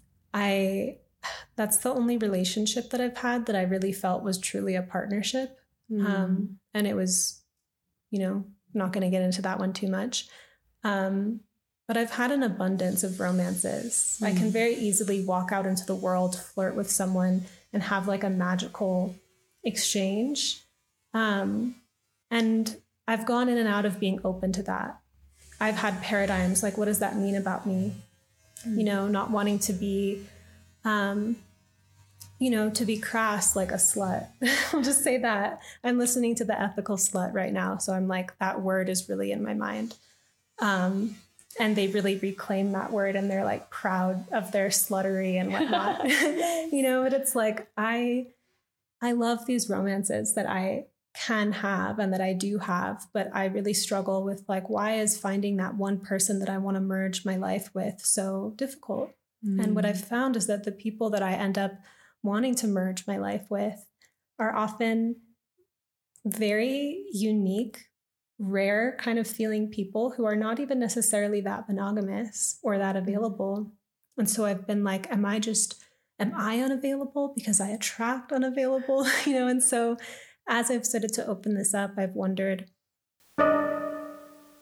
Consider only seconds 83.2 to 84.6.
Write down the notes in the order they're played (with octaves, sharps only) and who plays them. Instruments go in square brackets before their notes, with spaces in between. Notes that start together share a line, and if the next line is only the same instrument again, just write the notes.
[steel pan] D4 D5 D#5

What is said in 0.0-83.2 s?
I that's the only relationship that I've had that I really felt was truly a partnership. Mm. Um, and it was, you know, not going to get into that one too much. Um, but I've had an abundance of romances. Mm. I can mm. very easily walk out into the world, flirt with someone, and have like a magical exchange. Um, and I've gone in and out of being open to that. I've had paradigms like, what does that mean about me? Mm. You know, not wanting to be, um, you know, to be crass like a slut. I'll just say that. I'm listening to the ethical slut right now. So I'm like, that word is really in my mind. Um, and they really reclaim that word and they're like proud of their sluttery and whatnot. You know but it's like i i love these romances that i can have and that i do have but i really struggle with like why is finding that one person that i want to merge my life with so difficult? Mm. and what i've found is that the people that i end up wanting to merge my life with are often very unique rare kind of feeling people who are not even necessarily that monogamous or that mm-hmm. available. And so I've been like, am I just, am I unavailable because I attract unavailable? you know, and so as I've started to open this up, I've wondered,